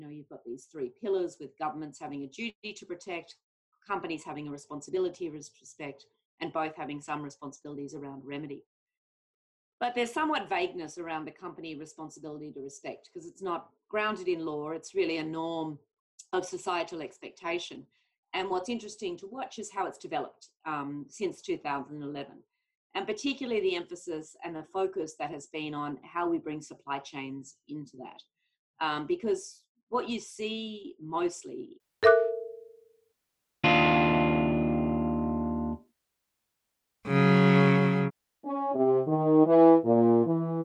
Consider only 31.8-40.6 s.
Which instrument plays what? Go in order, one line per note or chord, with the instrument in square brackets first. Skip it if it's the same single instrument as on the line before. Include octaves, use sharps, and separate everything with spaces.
[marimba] A4 A#4 E5 D6 F#6
[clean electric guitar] D#2 D4 F4
[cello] C#3 F#3
[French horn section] C#4
C3
D#3
E3
A#2
E3